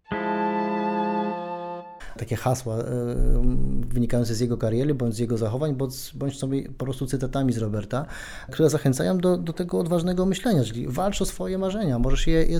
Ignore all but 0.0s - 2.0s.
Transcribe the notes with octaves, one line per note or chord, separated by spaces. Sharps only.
F3 G#3 E4 A5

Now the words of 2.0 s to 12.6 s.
takie hasła e, wynikające z jego kariery, bądź z jego zachowań, bądź, bądź sobie po prostu cytatami z Roberta, które zachęcają do, do tego odważnego myślenia, czyli walcz o swoje marzenia, możesz je, je